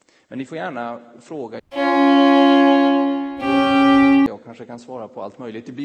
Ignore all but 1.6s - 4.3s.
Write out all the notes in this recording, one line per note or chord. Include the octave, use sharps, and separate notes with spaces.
C#4 F4
C#4 G4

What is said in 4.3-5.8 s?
jag kanske kan svara på allt möjligt. Det blir